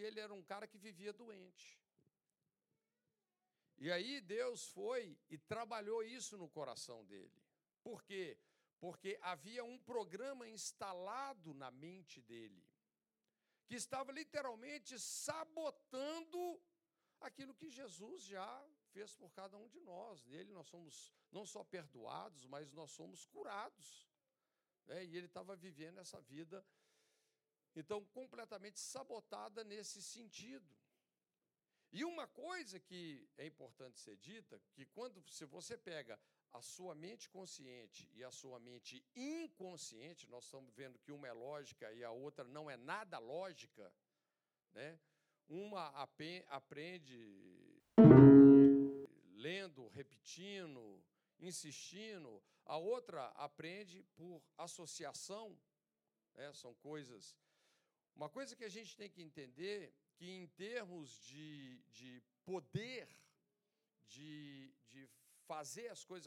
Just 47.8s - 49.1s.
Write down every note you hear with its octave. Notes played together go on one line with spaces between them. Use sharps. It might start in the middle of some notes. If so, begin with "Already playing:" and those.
A3
D#3
C3
C#3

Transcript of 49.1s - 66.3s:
lendo, repetindo, insistindo, a outra aprende por associação, né? são coisas. Uma coisa que a gente tem que entender que em termos de, de poder, de, de fazer as coisas